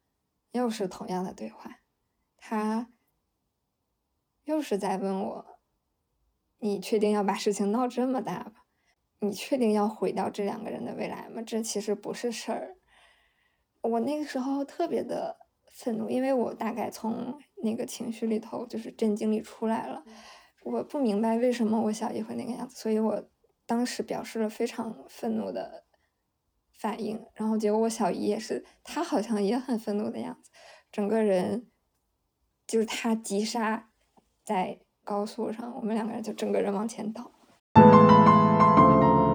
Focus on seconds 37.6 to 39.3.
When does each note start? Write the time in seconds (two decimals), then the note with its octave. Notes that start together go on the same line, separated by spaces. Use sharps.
37.76 A2 E3 G#3 B3 A5
37.93 C6
38.09 B5
38.26 C6
38.60 C6
38.77 D2 C#3 F3 A3 C6
39.01 A#5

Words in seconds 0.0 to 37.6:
又是同样的对话。他又是在问我：“你确定要把事情闹这么大吗？你确定要毁掉这两个人的未来吗？这其实不是事儿。”我那个时候特别的。愤怒，因为我大概从那个情绪里头，就是震惊里出来了。我不明白为什么我小姨会那个样子，所以我当时表示了非常愤怒的反应，然后结果我小姨也是，她好像也很愤怒的样子，整个人就是她急刹在高速上，我们两个人就整个人往前倒，